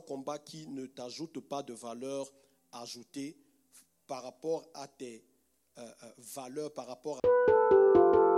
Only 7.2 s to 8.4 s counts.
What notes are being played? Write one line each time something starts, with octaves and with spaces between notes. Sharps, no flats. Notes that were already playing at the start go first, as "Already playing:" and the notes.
B4
A4
G4
F4
A4